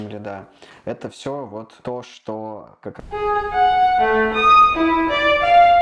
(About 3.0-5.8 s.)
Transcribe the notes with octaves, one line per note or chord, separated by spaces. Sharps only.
G#4
F#5
A3
D#6
E4
D5
F5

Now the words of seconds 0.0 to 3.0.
лида, это все вот то, что как